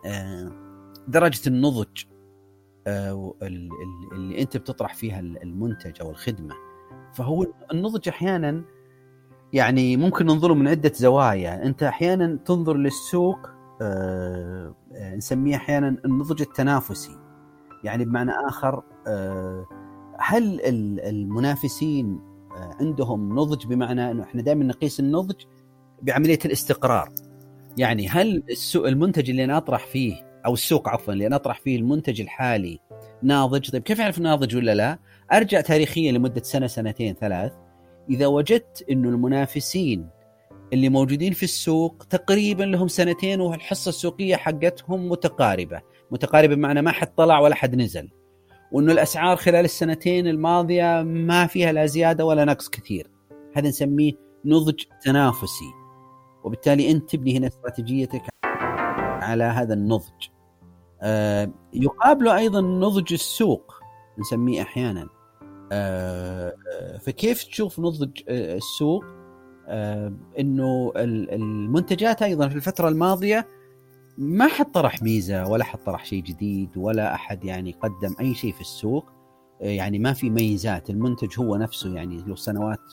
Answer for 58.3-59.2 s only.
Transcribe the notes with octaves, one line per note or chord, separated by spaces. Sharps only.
B3 C#4 E4 F#4 G4 A4
F2 B2 C4 E4 F#5
A#3 C4 D4 D#4 F4
A1 G2 C3 G3 G4 E5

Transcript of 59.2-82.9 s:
على هذا النضج. آه يقابله أيضا نضج السوق نسميه أحيانا. آه فكيف تشوف نضج آه، السوق؟ آه، إنه المنتجات أيضا في الفترة الماضية ما حد طرح ميزة ولا حد طرح شيء جديد ولا أحد يعني قدم أي شيء في السوق آه، يعني ما في ميزات المنتج هو نفسه يعني له سنوات